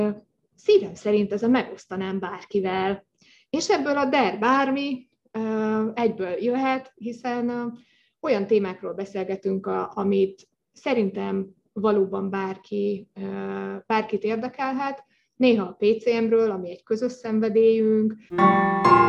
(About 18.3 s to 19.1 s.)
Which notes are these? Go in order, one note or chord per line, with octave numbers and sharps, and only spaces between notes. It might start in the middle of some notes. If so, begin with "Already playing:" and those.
Already playing: F3
G3 C#6
A#2 C6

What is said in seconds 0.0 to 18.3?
szívem szerint ez a megosztanám bárkivel. És ebből a der bármi egyből jöhet, hiszen olyan témákról beszélgetünk, amit szerintem valóban bárki, bárkit érdekelhet, néha a PCM-ről, ami egy közös szenvedélyünk,